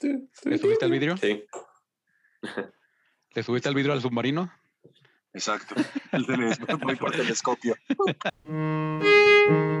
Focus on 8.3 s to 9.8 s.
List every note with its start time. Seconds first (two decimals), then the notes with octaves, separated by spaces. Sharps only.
8.48 D#3
9.04 G#4
9.47 D#3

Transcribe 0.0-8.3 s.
¿Le subiste el vidrio? Sí. ¿Le subiste el vidrio al submarino? Exacto. El telescopio, voy por telescopio.